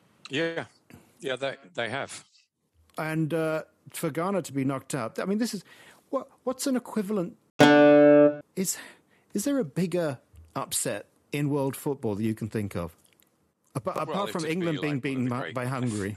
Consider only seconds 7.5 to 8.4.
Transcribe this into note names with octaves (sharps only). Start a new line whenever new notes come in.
D3 D4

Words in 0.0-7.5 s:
yeah, yeah, they, they have. And uh, for Ghana to be knocked out, I mean, this is what, what's an equivalent?